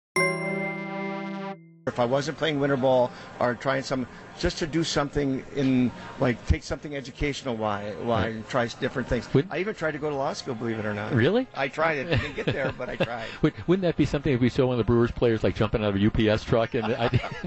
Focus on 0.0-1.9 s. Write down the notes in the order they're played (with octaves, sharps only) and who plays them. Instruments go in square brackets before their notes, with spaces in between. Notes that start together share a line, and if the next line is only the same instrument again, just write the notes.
[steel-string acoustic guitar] E3 [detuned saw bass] G3 [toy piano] F#4 C#5 [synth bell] C7